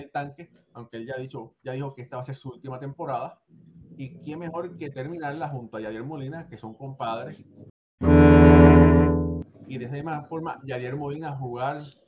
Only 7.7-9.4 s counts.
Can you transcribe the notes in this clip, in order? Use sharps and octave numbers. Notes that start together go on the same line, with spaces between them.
E2 D3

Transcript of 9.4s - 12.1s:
Y de esa misma forma, Yadier Molina jugar